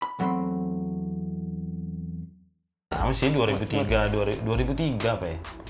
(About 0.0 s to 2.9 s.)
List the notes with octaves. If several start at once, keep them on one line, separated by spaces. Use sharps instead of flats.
B5
E2 F#3 A3 C4 B5 C6